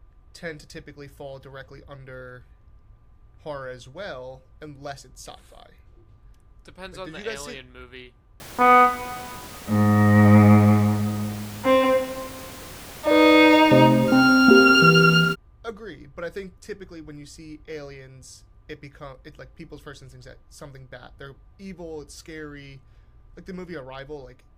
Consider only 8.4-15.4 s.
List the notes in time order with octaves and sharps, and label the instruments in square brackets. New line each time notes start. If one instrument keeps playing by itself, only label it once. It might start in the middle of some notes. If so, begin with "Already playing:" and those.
[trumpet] B3
[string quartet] G#2
C4
[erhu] D#4 [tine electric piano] B4 D5
[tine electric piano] C3 A3 [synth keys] C5
[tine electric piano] C4 [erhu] F6
[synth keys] A#3 G4
[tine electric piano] E3